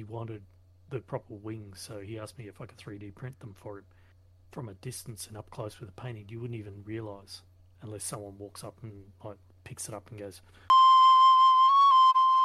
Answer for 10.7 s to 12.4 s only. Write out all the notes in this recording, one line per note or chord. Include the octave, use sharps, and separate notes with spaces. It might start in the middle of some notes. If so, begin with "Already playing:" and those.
Already playing: C6
C#6
C6
C6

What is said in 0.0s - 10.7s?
wanted the proper wings, so he asked me if I could 3D print them for him. From a distance and up close with a painting, you wouldn't even realise unless someone walks up and like picks it up and goes,